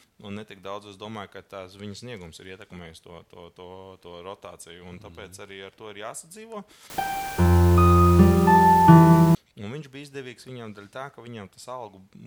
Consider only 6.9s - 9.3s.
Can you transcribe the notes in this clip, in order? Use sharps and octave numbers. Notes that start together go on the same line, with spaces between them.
G5
F2
D#6
G3
A5
E3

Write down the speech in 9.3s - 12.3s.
Un viņš bija izdevīgs viņam dēļ tā, ka viņam tas algu